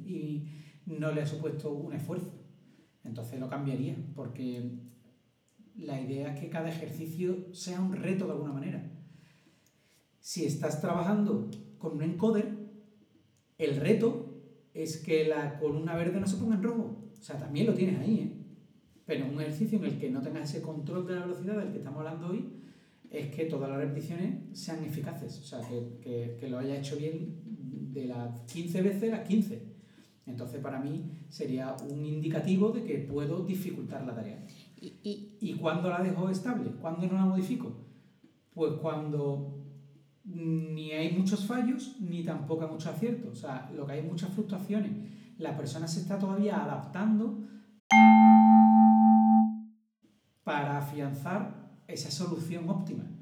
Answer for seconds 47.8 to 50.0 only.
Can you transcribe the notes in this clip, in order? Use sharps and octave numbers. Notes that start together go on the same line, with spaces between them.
A3 G5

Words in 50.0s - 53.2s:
para afianzar esa solución óptima.